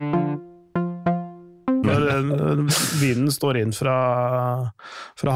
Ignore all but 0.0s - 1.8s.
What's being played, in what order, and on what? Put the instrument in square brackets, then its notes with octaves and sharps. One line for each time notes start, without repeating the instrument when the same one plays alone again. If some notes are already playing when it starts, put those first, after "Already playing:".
Already playing: [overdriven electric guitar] D3
[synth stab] F3 F4
F3 F4
F3 F4
C4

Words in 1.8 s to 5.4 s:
når vinden står inn fra, fra